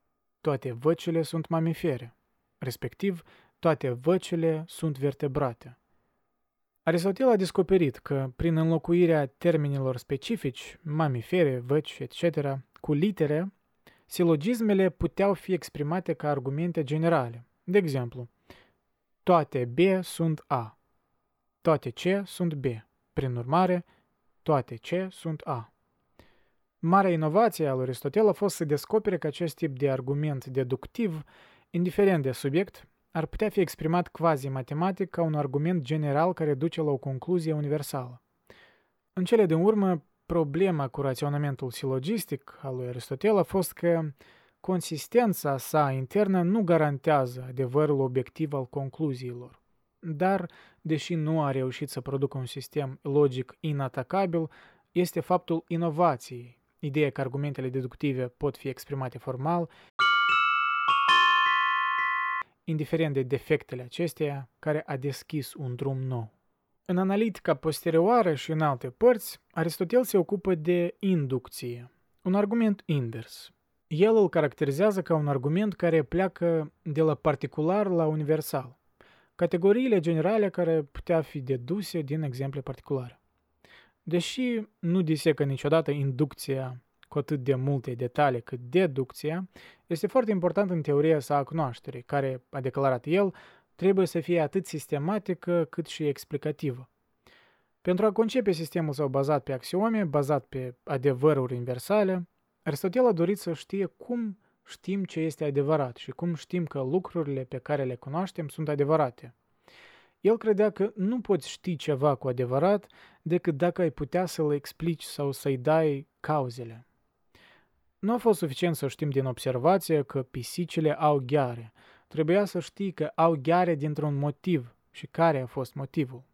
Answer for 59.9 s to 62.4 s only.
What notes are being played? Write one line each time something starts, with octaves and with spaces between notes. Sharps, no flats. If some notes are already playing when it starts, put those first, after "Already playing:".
D6 F6 C#7 F#7
E6 E7
C#6 D#7 F7
C6 C#6 A6 D#7 G7
B6
B6